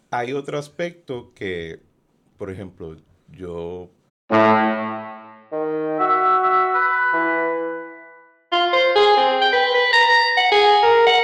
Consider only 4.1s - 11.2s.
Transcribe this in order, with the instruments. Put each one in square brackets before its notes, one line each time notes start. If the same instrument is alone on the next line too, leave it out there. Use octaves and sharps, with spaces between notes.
[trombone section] A2
[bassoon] D#3
[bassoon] F#4 [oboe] E5
[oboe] E5
B4
[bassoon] E3
[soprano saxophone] F4
C5
G#4
C4
G5
B4
B4
A#5
F#5
G#4
A#4
F#5